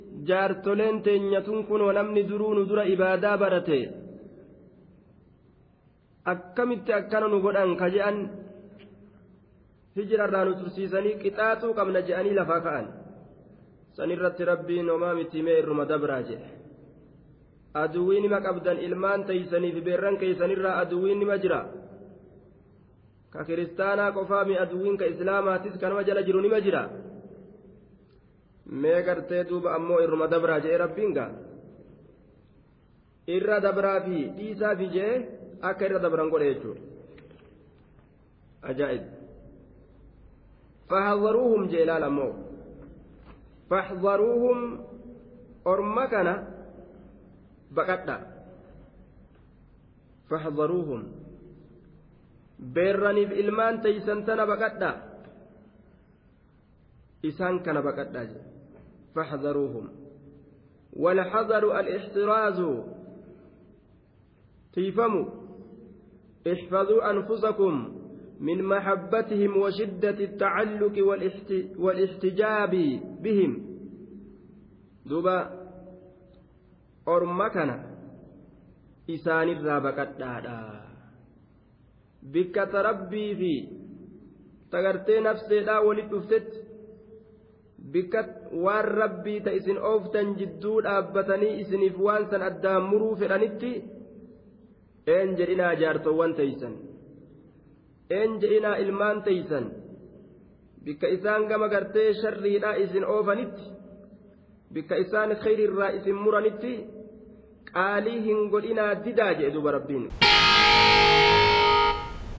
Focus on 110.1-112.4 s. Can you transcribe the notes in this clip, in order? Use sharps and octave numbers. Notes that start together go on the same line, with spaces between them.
G#4 A#4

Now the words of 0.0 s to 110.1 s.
jaartoleen teenyatuun kunoo namni duruu nu dura ibaadaa barate akkamitti akkana nu godhan ka je'an? Hijirarraa nu tursiisanii qixaaxuu qabna je'anii lafaa ka'an. Sanirratti rabbiin homaa miti mee irruma dabraa jedhe. Aduwwii nima qabdan ilmaan teeysanii fi beerran keeysanirraa aduwwiin nima jira. Ka kiristaanaa qofaa mi aduwwiin ka islaamaatis kanuma jala jiru nima jira mee gartee duuba ammoo irruma dabraa jedhe rabbiin gaa irra dabraa fi dhiisaa fi jee akka irra dabran godhe jechuudha ajaa'ib fahadharuuhum jee ilaal ammoo fahdaruuhum orma kana baqadha fahdaruuhum beerraniif ilmaan teeysan tana baqadha isaan kana baqadha je fahdaruuhum والحذر الاحتراز تيفموا احفظوا أنفسكم من محبتهم وشدة التعلق والاحتجاب بهم دوبا orma kana isaanirraa baqadhaadha bikka tarabbii fi tagartee nafseedhaa walit dhuftetti bikka waan rabbii ta isin ooftan jidduu dhaabbatanii isiniif waan san addaan muruu fedhanitti een jedhinaa jaartowwan teeysan. Een jedhinaa ilmaan teeysan. Bikka isaan gama gartee sharriidhaa isin oofanitti bikka isaan khayrirraa isin muranitti qaalii hin godhinaa didaa jedhe duba rabbiin.